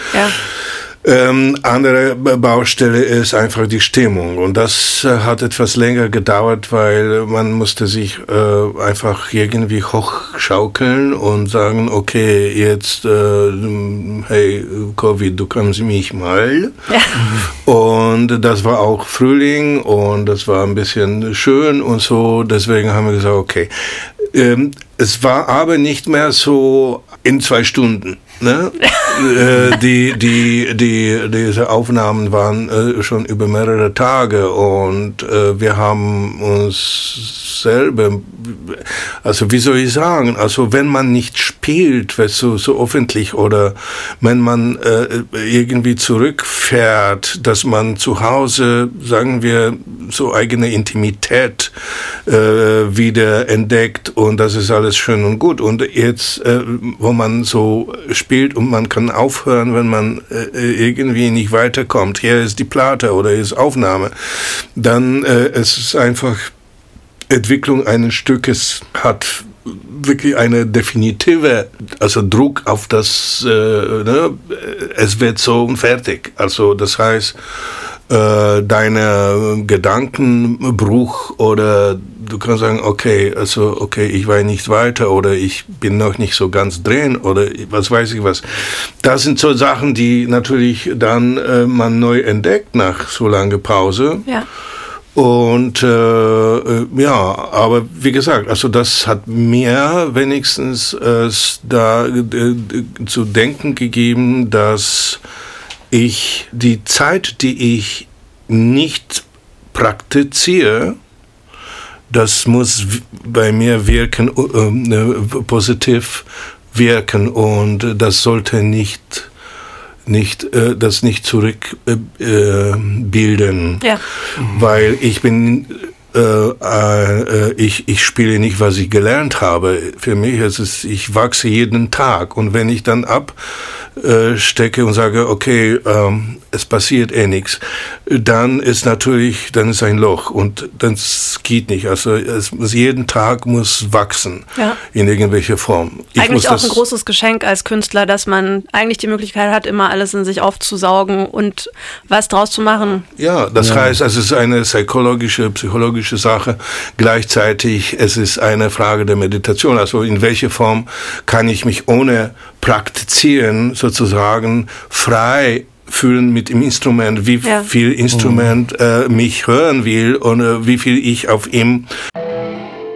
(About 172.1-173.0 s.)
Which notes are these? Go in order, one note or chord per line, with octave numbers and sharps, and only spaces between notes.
F3 G#3 G#4 B4 E5
B2 G#3 E4 G5 G#5
A4 G5
D#4 F4 F5
A4